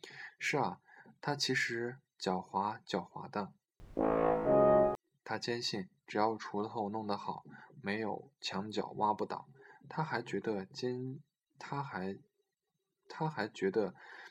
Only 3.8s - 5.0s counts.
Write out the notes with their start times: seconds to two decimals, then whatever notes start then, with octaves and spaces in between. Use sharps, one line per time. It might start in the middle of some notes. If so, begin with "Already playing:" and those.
3.97 A1
4.45 C#2 C#3 F#3 G#3 C#4 D#5